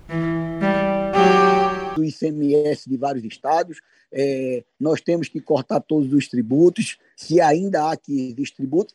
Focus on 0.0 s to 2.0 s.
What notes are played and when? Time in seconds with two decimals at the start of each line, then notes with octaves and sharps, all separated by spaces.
0.09 E3
0.61 G3
1.14 F#3 G4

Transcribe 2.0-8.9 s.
o ICMS de vários estados, é, nós temos que cortar todos os tributos, se ainda há aqui tributos,